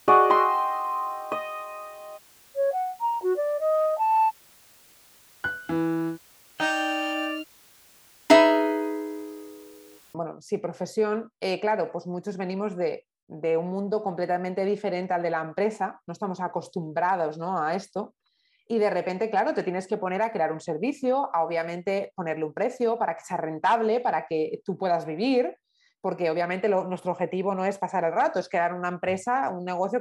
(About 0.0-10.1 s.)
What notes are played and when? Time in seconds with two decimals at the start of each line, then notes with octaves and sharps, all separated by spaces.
0.08 F#4 G#4 D5 D#5
0.30 D#5 G5 C6 E6
1.32 D#5
2.55 C#5
2.72 F#5
3.01 A#5
3.22 F#4
3.36 D5
3.60 D#5
3.98 A5
5.44 F#6
5.69 E3
6.60 D#4 D5 G5 F6
8.30 D#4 G#4 B4 E5